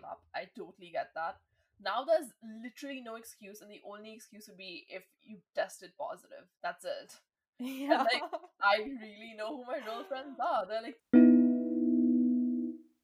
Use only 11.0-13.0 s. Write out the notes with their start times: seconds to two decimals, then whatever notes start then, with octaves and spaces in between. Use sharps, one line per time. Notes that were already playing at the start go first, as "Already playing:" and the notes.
11.13 B3 D#4 E4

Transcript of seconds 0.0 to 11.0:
up. I totally get that. Now there's literally no excuse, and the only excuse would be if you tested positive. That's it. And Yeah. like, I really know who my real friends are. There are like